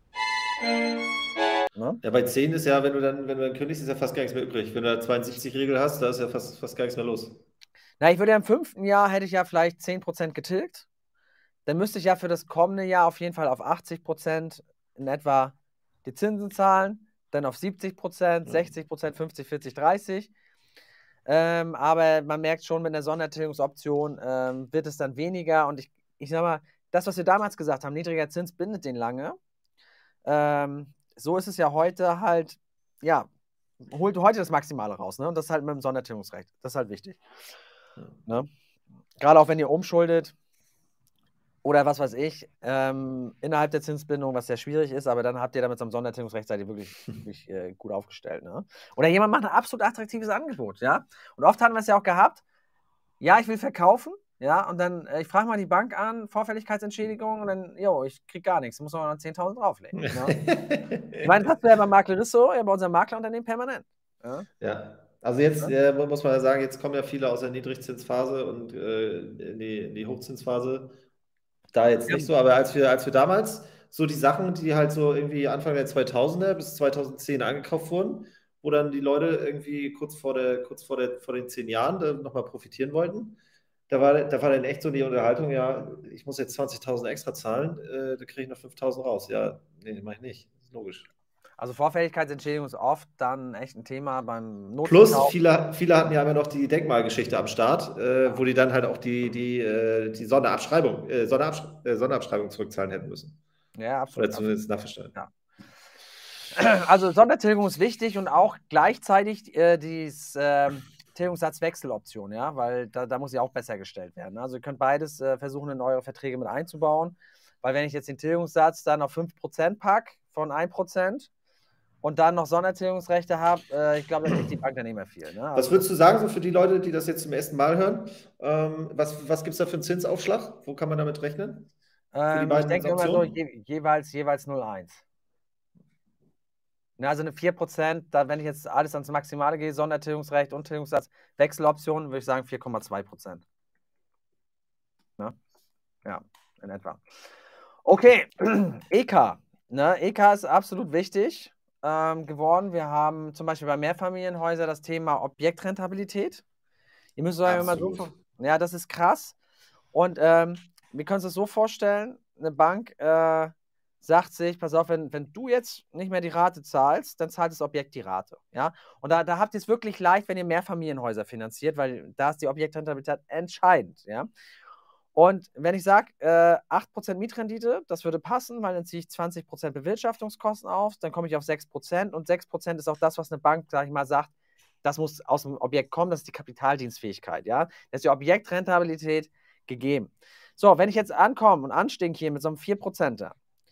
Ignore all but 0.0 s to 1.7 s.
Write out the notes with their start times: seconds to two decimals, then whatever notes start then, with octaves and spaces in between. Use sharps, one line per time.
0.15 A5 B5 C7
0.61 A#3 D4 C7
0.99 C#6
1.36 E4 G#4 C#5 F#5 A5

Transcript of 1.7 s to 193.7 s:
Ne? Ja, bei 10 ist ja, wenn du dann, wenn du dann kündigst, ist ja fast gar nichts mehr übrig. Wenn du da 72-Regel hast, da ist ja fast, fast gar nichts mehr los. Na, ich würde ja im fünften Jahr hätte ich ja vielleicht 10% getilgt. Dann müsste ich ja für das kommende Jahr auf jeden Fall auf 80% in etwa die Zinsen zahlen, dann auf 70%, 60%, 50, 40, 30. Ähm, aber man merkt schon, mit der Sondertilgungsoption ähm, wird es dann weniger. Und ich, ich sag mal, das, was wir damals gesagt haben, niedriger Zins bindet den lange. Ähm, so ist es ja heute halt, ja, holt heute das Maximale raus, ne? Und das halt mit dem Sondertilgungsrecht. Das ist halt wichtig. Ne? Gerade auch wenn ihr umschuldet oder was weiß ich, ähm, innerhalb der Zinsbindung, was sehr schwierig ist, aber dann habt ihr damit zum Sondertilgungsrecht seid ihr wirklich, wirklich äh, gut aufgestellt. Ne? Oder jemand macht ein absolut attraktives Angebot, ja. Und oft haben wir es ja auch gehabt, ja, ich will verkaufen, ja, und dann, äh, ich frage mal die Bank an, Vorfälligkeitsentschädigung, und dann, jo, ich krieg gar nichts, muss man noch 10.000 drauflegen. Ne? ich meine, das wäre bei Makler so, ja, bei unserem Maklerunternehmen permanent. Ja, ja. also jetzt äh, muss man ja sagen, jetzt kommen ja viele aus der Niedrigzinsphase und äh, in, die, in die Hochzinsphase. Da jetzt ja. nicht so, aber als wir, als wir damals so die Sachen, die halt so irgendwie Anfang der 2000er bis 2010 angekauft wurden, wo dann die Leute irgendwie kurz vor, der, kurz vor, der, vor den zehn Jahren nochmal profitieren wollten, da war, da war dann echt so die Unterhaltung, ja, ich muss jetzt 20.000 extra zahlen, äh, da kriege ich noch 5.000 raus. Ja, nee, mache ich nicht. Das ist logisch. Also Vorfälligkeitsentschädigung ist oft dann echt ein Thema beim Notverkauf. Plus, viele, viele hatten ja immer noch die Denkmalgeschichte am Start, äh, wo die dann halt auch die, die, äh, die Sonderabschreibung, äh, Sonderabsch äh, Sonderabschreibung zurückzahlen hätten müssen. Ja, absolut. Oder zumindest nachverstanden. Ja. Also Sondertilgung ist wichtig und auch gleichzeitig äh, dies, äh, Tilgungssatzwechseloption, ja, weil da, da muss ja auch besser gestellt werden. Also ihr könnt beides äh, versuchen, in eure Verträge mit einzubauen, weil wenn ich jetzt den Tilgungssatz dann auf 5% packe von 1% und dann noch Sondertilgungsrechte habe, äh, ich glaube, dann kriegt die Bank dann nicht mehr viel. Ne? Also, was würdest du sagen, so für die Leute, die das jetzt zum ersten Mal hören? Ähm, was was gibt es da für einen Zinsaufschlag? Wo kann man damit rechnen? Ähm, ich denke immer so je, jeweils, jeweils 0,1. Ne, also eine 4%, da, wenn ich jetzt alles ans Maximale gehe, Sondertilgungsrecht und Tilgungssatz, Wechseloptionen, würde ich sagen 4,2%. Ne? Ja, in etwa. Okay, EK. Ne? EK ist absolut wichtig ähm, geworden. Wir haben zum Beispiel bei Mehrfamilienhäusern das Thema Objektrentabilität. Ihr müsst euch immer so. Ja, das ist krass. Und ähm, wir können uns das so vorstellen: eine Bank äh, sagt sich, pass auf, wenn, wenn du jetzt nicht mehr die Rate zahlst, dann zahlt das Objekt die Rate. Ja? Und da, da habt ihr es wirklich leicht, wenn ihr Mehrfamilienhäuser finanziert, weil da ist die Objektrentabilität entscheidend. Ja? Und wenn ich sage, äh, 8% Mietrendite, das würde passen, weil dann ziehe ich 20% Bewirtschaftungskosten auf, dann komme ich auf 6% und 6% ist auch das, was eine Bank, sage ich mal, sagt, das muss aus dem Objekt kommen, das ist die Kapitaldienstfähigkeit. Ja? Das ist die Objektrentabilität gegeben. So, wenn ich jetzt ankomme und anstink hier mit so einem 4%er,